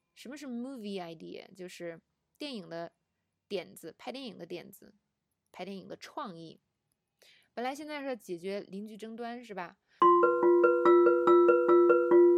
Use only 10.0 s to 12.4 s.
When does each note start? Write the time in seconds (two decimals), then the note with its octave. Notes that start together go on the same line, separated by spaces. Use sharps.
10.02 F4 C6
10.23 B4
10.43 F4
10.64 B4
10.85 F4 E6
11.06 B4
11.27 F4 E6
11.48 B4
11.68 F4 E6
11.90 B4
12.11 F4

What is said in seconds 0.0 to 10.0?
什么是 movie idea？就是电影的点子，拍电影的点子，拍电影的创意。本来现在是解决邻居争端，是吧？